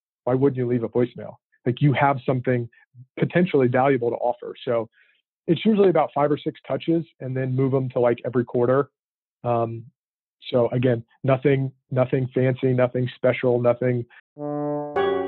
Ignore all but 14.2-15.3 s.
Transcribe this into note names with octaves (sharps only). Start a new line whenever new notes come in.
D3
F#2 G4 C#5 F#5